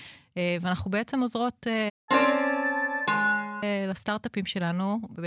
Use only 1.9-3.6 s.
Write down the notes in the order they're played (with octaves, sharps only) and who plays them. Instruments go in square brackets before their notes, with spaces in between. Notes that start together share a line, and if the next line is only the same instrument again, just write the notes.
[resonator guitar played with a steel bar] C4 C#4 D5 [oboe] A5
[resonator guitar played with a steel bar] G#3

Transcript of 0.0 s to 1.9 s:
ואנחנו בעצם עוזרות